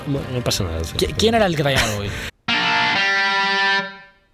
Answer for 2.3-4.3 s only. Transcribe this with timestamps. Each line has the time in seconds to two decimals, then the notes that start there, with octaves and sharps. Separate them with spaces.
2.49 A#3 D4
2.95 G3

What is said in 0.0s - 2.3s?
Bueno, no pasa nada. sí. ¿Qui- ¿Quién era el que te ha llamado hoy?